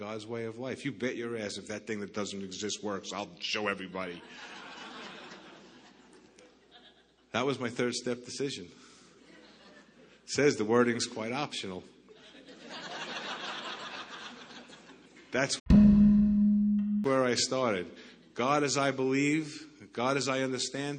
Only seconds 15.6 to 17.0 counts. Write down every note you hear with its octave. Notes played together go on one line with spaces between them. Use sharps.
G#3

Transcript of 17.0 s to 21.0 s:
where I started. God as I believe, God as I understand